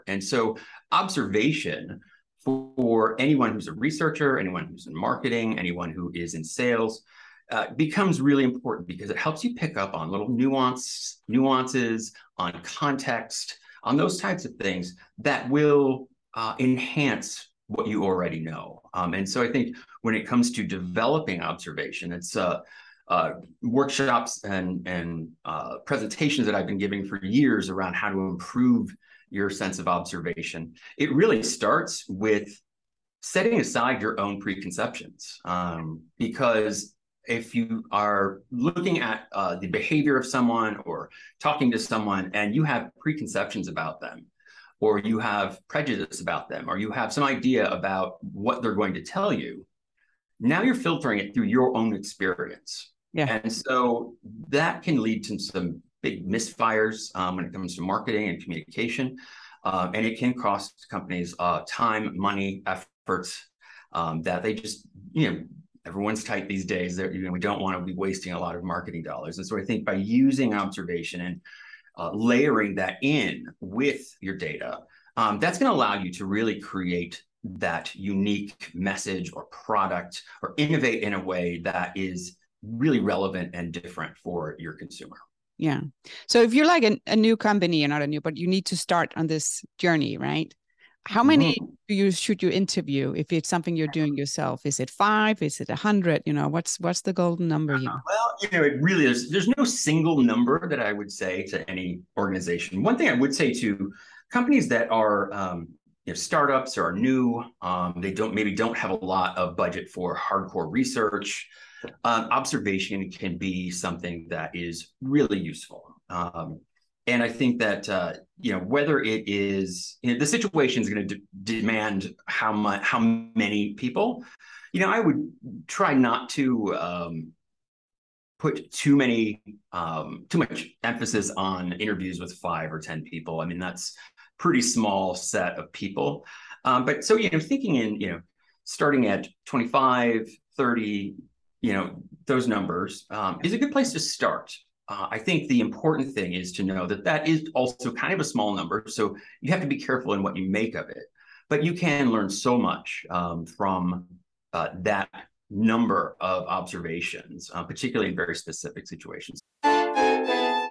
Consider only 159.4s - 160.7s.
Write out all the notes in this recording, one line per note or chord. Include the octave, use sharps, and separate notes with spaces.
A3 D4 F4 A4 A5
C4 D#4 F#4 A4 G#5
B3 E4 G#4 A5